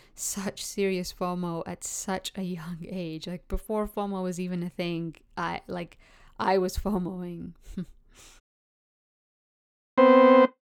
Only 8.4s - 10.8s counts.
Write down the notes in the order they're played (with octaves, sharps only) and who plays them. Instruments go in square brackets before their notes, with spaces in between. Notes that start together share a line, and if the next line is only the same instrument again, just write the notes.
[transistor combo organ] B3 C4 C5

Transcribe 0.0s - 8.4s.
such serious FOMO at such a young age. Like before FOMO was even a thing, I like I was FOMOing.